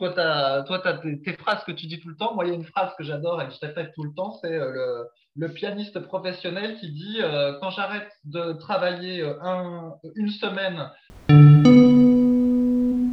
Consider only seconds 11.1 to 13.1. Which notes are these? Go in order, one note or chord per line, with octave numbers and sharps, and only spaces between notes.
D3
B3